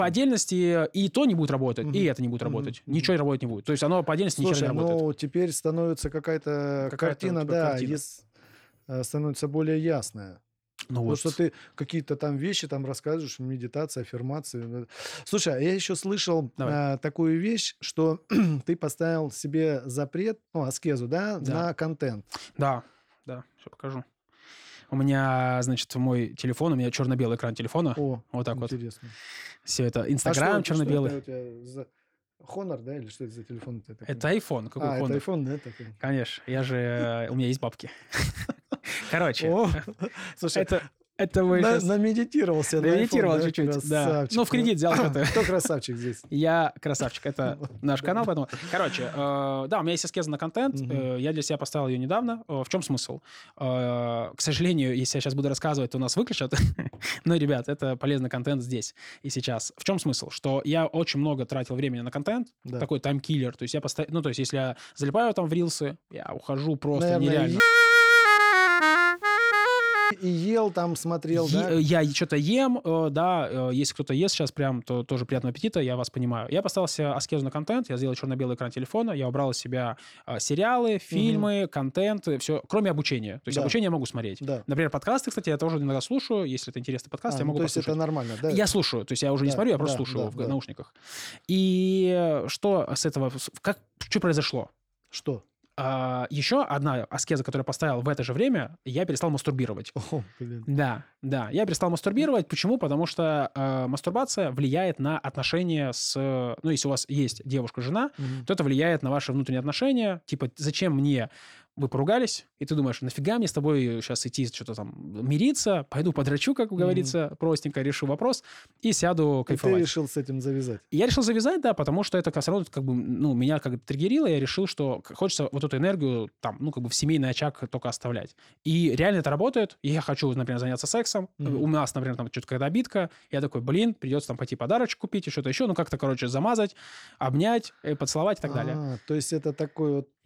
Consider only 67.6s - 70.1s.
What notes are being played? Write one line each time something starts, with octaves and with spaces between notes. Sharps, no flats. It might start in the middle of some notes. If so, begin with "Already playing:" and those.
Already playing: A#4
G#4
G#4
F#4
F4
D#4
F4
G#4
A#4
G#4
B4
A#4
G#4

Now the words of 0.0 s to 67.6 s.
по отдельности и то не будет работать, Мгм. и это не будет работать. Мгм. Ничего работать не будет. То есть оно по отдельности Слушай, ничего не работает. ну, теперь становится какая-то Какая-то картина, тебя да, картина. ес- э, становится более ясная. Ну Потому вот. что ты какие-то там вещи там рассказываешь, медитация, аффирмации. Слушай, а я еще слышал а, такую вещь, что ты поставил себе запрет, ну, аскезу, да, Да. на контент. Да, да, все покажу. У меня, значит, мой телефон, у меня черно-белый экран телефона. О, Вот так вот. интересно. Все это А Инстаграм что черно-белый. это у тебя за Honor, да, или что это за телефон? Это iPhone. Какой а, Honor? это iPhone, да? такой? Конечно, я же... э, У меня есть бабки. Короче, О, слушай, это... Это вы на- щас- намедитировался на Намедитировал чуть-чуть, да. Красавчик. Ну, в кредит взял что-то. Кто красавчик здесь? Я красавчик. Это наш канал, поэтому... Короче, э, да, у меня есть аскеза на контент. Э, я для себя поставил ее недавно. Э, в чем смысл? К сожалению, если я сейчас буду рассказывать, то нас выключат. Но, ребят, это полезный контент здесь и сейчас. В чем смысл? Что я очень много тратил времени на контент, Да. такой таймкиллер. То есть я постоянно... Ну, то есть если я залипаю там в рилсы, я ухожу просто Наверное, нереально.